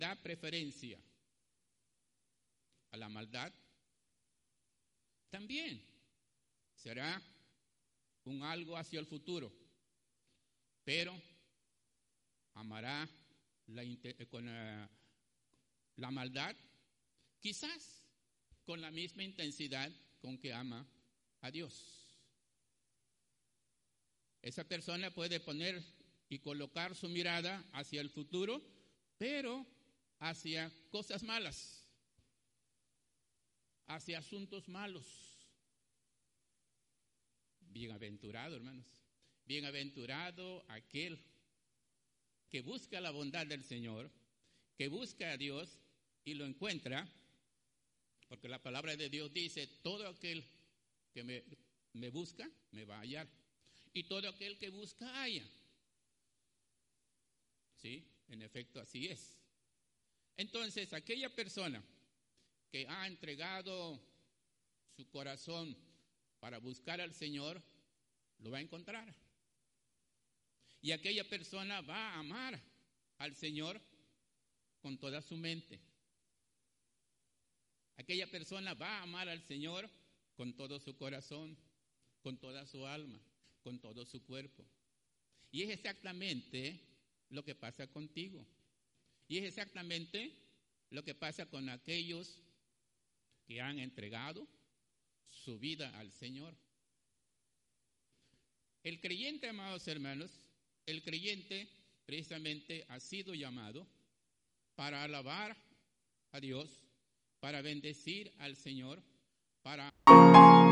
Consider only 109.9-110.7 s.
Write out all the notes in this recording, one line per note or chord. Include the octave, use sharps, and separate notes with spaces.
C#3 F3 A#3 A#5 C#6
G#5 C6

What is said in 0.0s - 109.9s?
da preferencia a la maldad, también será un algo hacia el futuro, pero amará la, con la, la maldad, quizás con la misma intensidad con que ama a Dios. Esa persona puede poner y colocar su mirada hacia el futuro, pero hacia cosas malas, hacia asuntos malos. Bienaventurado, hermanos. Bienaventurado aquel que busca la bondad del Señor, que busca a Dios y lo encuentra, porque la palabra de Dios dice, todo aquel que me, busca, me va a hallar. Y todo aquel que busca, haya. ¿Sí? En efecto, así es. Entonces, aquella persona que ha entregado su corazón para buscar al Señor, lo va a encontrar. Y aquella persona va a amar al Señor con toda su mente. Aquella persona va a amar al Señor con todo su corazón, con toda su alma, con todo su cuerpo. Y es exactamente lo que pasa contigo. Y es exactamente lo que pasa con aquellos que han entregado su vida al Señor. El creyente, amados hermanos, el creyente precisamente ha sido llamado para alabar a Dios, para bendecir al Señor, para